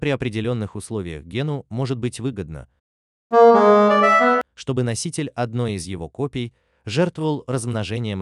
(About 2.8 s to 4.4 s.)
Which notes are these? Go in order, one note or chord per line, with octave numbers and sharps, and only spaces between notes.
A#3
G#3
D5
E5
B3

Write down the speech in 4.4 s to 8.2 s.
чтобы носитель одной из его копий жертвовал размножением